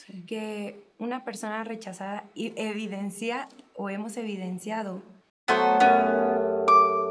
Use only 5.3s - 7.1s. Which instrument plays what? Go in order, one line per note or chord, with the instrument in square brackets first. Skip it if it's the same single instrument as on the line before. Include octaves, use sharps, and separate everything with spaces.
[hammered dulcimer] F#3 A3 F#4 [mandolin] B3 A4 C5
[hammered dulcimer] F#2 G4 [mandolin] B3 C#4
[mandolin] D6